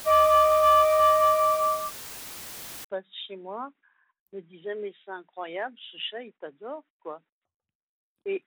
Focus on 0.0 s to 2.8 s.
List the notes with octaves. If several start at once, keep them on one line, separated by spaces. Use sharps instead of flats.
D#5 D6